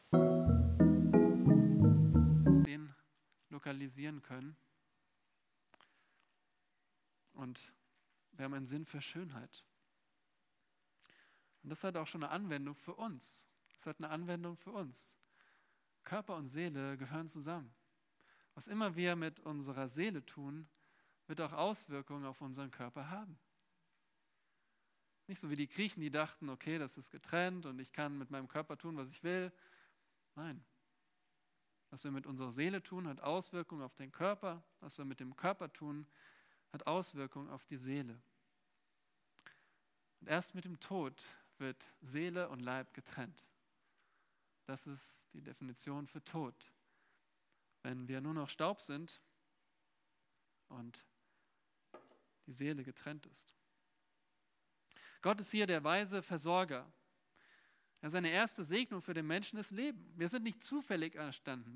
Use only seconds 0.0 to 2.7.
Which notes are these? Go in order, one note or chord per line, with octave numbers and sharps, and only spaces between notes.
E3 B3 F#4 C#5 E5
E2 B2 A#3
E3 G#3 B3 D#4
F#3 B3 E4 G#4
C#3 E3 G#3 D#4
G#2 D#3 A#3
D#2 D#3 A#3
D#3 F#3 C#4